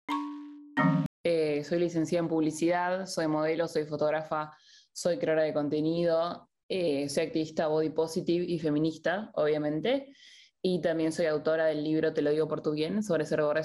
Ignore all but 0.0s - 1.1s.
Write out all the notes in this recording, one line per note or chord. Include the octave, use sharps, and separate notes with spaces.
D4 A#5 C#6
D#3 F3 F#3 A3 C4 C#4